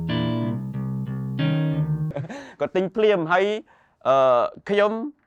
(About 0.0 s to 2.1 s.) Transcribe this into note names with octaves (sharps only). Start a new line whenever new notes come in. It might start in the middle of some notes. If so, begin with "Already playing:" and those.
Already playing: E2
A#2 D4 E4
C2
C2
C2
D#3 C#4 D#4
D2